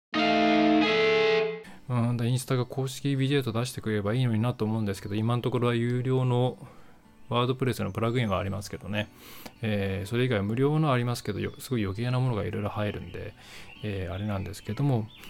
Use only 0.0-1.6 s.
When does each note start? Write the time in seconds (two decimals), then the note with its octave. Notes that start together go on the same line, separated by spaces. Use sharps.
0.15 A3 D#4 F5
0.82 G#4 A4 E5